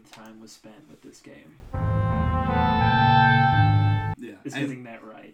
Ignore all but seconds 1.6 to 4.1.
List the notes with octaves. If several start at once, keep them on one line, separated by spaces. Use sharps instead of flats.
D#1 G#1 E3 C4
D#1 E2 A3
B3 A4
A#2 C#3 G5
G#2 D#3 D4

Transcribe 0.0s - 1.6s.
the time was spent with this game.